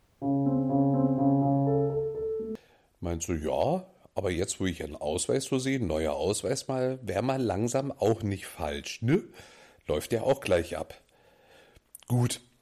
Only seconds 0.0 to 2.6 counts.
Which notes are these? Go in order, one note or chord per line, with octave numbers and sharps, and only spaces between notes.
C#3
C4
C#3
C4
C#3
C#3
A4
A4
A4
A3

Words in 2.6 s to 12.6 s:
Meinst du, ja, aber jetzt, wo ich einen Ausweis so sehe, neuer Ausweis mal, wäre mal langsam auch nicht falsch, ne? Läuft ja auch gleich ab. Gut,